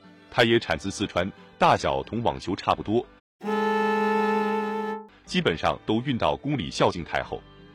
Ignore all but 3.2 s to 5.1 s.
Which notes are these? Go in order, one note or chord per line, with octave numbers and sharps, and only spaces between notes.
G#3 A4